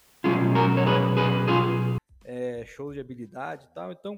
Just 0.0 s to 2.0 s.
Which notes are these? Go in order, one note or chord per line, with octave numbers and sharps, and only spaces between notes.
B2 F#3 C#4 F4 G#4
F#4 A#4
C#5
G#4 B4
G#4 B4
F4 G#4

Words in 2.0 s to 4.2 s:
é, shows de habilidade e tal. Então,